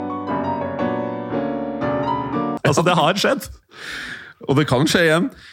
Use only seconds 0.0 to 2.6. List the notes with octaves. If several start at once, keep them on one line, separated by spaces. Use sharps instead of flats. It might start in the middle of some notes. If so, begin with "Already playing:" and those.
Already playing: G2 F#3 B3 D4
C#6
G1 F#2 C#3 G3 A#3 B5
A#5
C#5
A#2 F#3 B3 D4 C#5
D2 D3 A#3 C#4
E1 D2 C#3 D5
A#5
B5
D3 F#3 A#3 D6